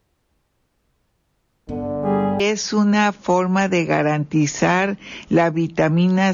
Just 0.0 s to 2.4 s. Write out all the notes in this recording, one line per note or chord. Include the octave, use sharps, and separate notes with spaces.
G1 G2 D3 B3
G3 G#4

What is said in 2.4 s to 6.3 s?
es una forma de garantizar la vitamina